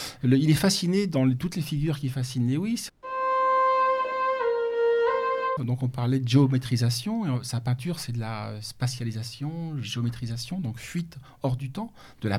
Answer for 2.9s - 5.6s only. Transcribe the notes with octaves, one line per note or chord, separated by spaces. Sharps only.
C5
C5
A#4
A#4
C5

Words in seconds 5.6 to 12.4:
Donc on parlait de géométrisation. euh, sa peinture, c'est de la spatialisation, géométrisation, donc fuite hors du temps, de la